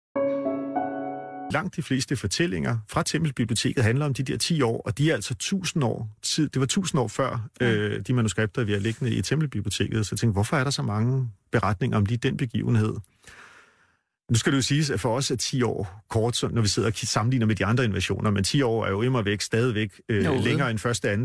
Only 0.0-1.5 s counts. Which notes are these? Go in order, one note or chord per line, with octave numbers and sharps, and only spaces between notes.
C#3 C#5
C#3 E5
C#3 F#5